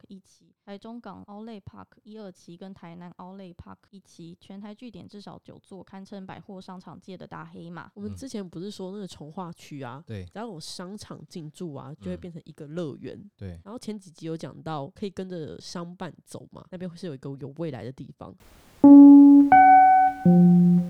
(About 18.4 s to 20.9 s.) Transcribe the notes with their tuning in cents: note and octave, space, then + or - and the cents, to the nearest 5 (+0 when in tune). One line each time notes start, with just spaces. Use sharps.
C#4 +35
F#5 +30
F3 +15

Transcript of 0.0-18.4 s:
一期、台中港 Outlet Park 一二期跟台南 Outlet Park 一期，全台据点至少九座，堪称百货商场界的大黑马。我们之前不是说那个从化区啊，对只要有商场进驻啊，就会嗯变成一个乐园。对然后前几集有讲到，可以跟着商办走嘛，那边会是有一个有未来的地方。